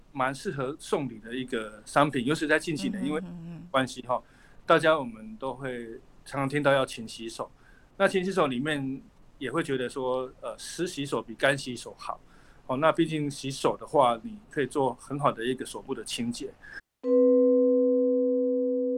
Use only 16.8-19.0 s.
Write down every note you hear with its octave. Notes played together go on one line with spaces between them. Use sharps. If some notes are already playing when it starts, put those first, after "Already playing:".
C4 B4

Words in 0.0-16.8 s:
蛮适合送礼的一个商品，尤其在近几年，因为关系哈，大家我们都会常常听到要勤洗手。那勤洗手里面。也会觉得说，呃，湿洗手比干洗手好，哦，那毕竟洗手的话，你可以做很好的一个手部的清洁。